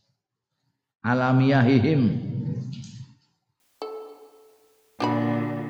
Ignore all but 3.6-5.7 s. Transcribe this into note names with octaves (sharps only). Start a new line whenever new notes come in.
A4
A#2 D3 D4 F#4 B5